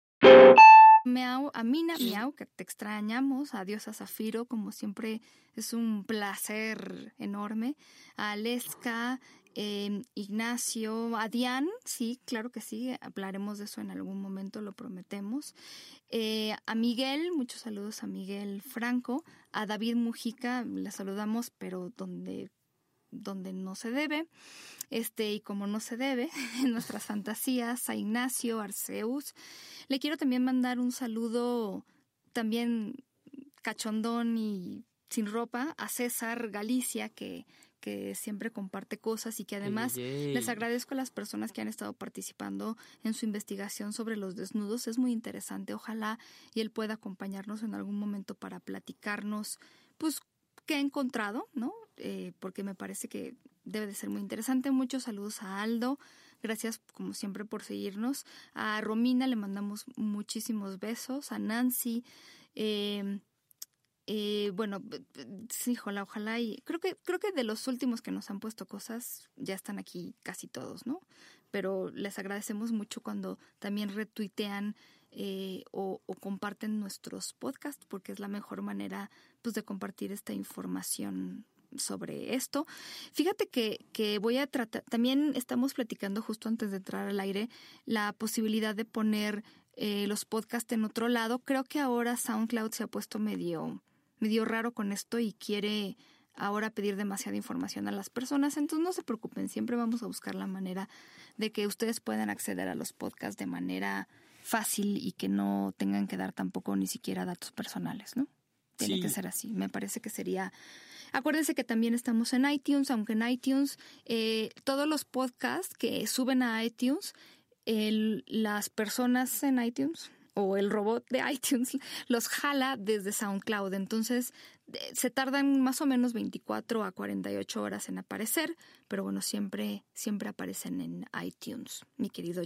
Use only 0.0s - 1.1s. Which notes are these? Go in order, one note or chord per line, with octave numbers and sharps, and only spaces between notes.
B1 A#2 G4 G#4 C5
A5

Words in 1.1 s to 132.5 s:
Miau, a Mina Miau, que te extrañamos. Adiós a Zafiro, como siempre es un placer enorme. A Aleska, eh, Ignacio, a Diane, sí, claro que sí, hablaremos de eso en algún momento, lo prometemos. Eh, a Miguel, muchos saludos a Miguel Franco, a David Mujica, le saludamos, pero donde donde no se debe, este, y como no se debe, en nuestras fantasías, a Ignacio, Arceus. Le quiero también mandar un saludo también cachondón y sin ropa a César Galicia, que que siempre comparte cosas y que además les agradezco a las personas que han estado participando en su investigación sobre los desnudos. Es muy interesante. Ojalá y él pueda acompañarnos en algún momento para platicarnos, pues, qué ha encontrado, ¿no? Eh, porque me parece que debe de ser muy interesante. Muchos saludos a Aldo. Gracias, como siempre, por seguirnos. A Romina le mandamos muchísimos besos. A Nancy. Eh, eh, bueno, sí, ojalá, ojalá y creo que creo que de los últimos que nos han puesto cosas ya están aquí casi todos, ¿no? Pero les agradecemos mucho cuando también retuitean eh, o, comparten nuestros podcasts porque es la mejor manera pues de compartir esta información sobre esto. Fíjate que, que voy a tratar, también estamos platicando justo antes de entrar al aire la posibilidad de poner eh, los podcasts en otro lado. Creo que ahora SoundCloud se ha puesto medio dio raro con esto y quiere ahora pedir demasiada información a las personas, entonces no se preocupen, siempre vamos a buscar la manera de que ustedes puedan acceder a los podcasts de manera fácil y que no tengan que dar tampoco ni siquiera datos personales, ¿no? Tiene que ser así. Me parece que sería. Acuérdense que también estamos en iTunes, aunque en iTunes eh, todos los podcasts que suben a iTunes, las personas en iTunes, o el robot de iTunes los jala desde SoundCloud. Entonces se tardan más o menos 24 a 48 horas en aparecer, pero bueno, siempre, siempre aparecen en iTunes. Mi querido